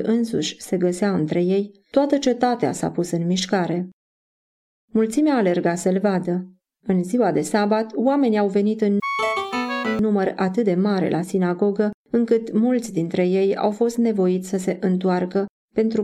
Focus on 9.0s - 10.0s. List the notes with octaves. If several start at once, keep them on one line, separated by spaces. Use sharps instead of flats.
C#6
A4 E5
G4
B3 A4
C#5
A2 B4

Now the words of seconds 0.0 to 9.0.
însuși se găsea între ei, toată cetatea s-a pus în mișcare. Mulțimea alerga să-l vadă. În ziua de sabat, oamenii au venit în